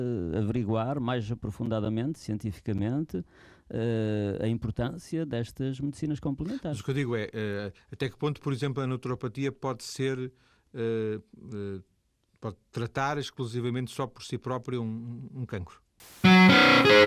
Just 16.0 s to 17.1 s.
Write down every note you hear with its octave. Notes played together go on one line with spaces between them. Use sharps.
F#3
B3 C#4
G#4 C5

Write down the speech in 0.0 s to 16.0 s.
averiguar mais aprofundadamente, cientificamente, uh, a importância destas medicinas complementares. Mas o que eu digo é, até que ponto, por exemplo, a naturopatia pode ser pode tratar exclusivamente só por si próprio um, um cancro?